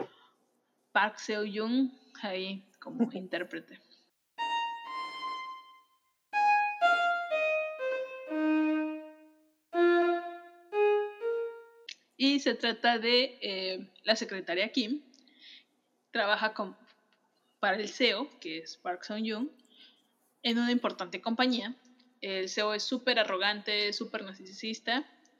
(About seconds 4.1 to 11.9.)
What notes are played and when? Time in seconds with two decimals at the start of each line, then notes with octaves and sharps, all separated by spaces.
4.39 A#5
4.88 C6
6.34 G#5
6.82 F5
7.31 D#5
7.80 C5
8.29 D#4
9.75 F4
10.73 G#4
11.21 A#4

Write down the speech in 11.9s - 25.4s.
Y se trata de eh, la secretaria Kim, trabaja con, para el CEO, que es Park Young, en una importante compañía. El CEO es súper arrogante, súper narcisista